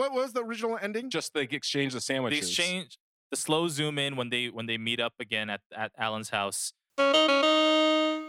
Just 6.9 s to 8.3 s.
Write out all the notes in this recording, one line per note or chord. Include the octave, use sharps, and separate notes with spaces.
C#4
D#4
C#4
D#4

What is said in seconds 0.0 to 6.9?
What was the original ending? just the exchange of The sandwiches. exchange, the slow zoom in when they when they meet up again at at Alan's house.